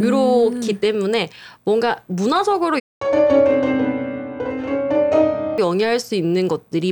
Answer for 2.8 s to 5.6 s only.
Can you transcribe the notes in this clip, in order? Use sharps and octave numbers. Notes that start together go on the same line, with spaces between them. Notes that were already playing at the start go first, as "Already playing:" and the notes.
C#5
D4 D5
C#4 C#5
C4 C5
C4 C5
B3 B4
B4
C4 C5
C5
C#4 C#5
D4 D5
D#4 D#5